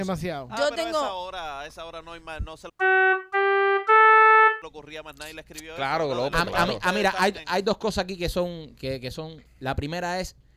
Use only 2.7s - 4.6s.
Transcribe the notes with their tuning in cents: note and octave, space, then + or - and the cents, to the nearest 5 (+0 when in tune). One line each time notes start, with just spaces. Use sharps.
F#4 +35
G4 +10
A4 -5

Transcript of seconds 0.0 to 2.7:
demasiado. Ah, Yo pero tengo- A esa hora, a esa hora no, hay más, no se